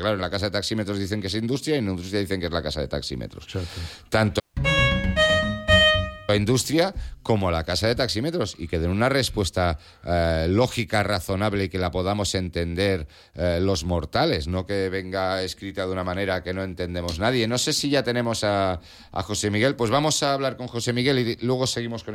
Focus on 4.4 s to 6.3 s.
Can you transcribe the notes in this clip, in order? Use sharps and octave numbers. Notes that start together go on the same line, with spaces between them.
C#3
D#3 C#5
B2
F#2
F#2
E2 D#5
F#2
G#2
F#2 D#5
F#2